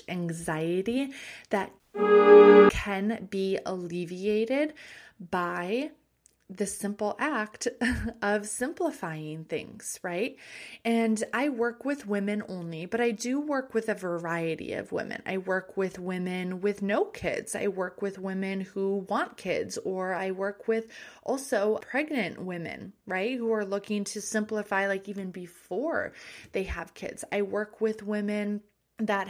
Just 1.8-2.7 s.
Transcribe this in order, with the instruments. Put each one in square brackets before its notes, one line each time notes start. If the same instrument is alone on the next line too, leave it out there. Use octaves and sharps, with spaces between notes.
[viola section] G3 A#3 D4 G#4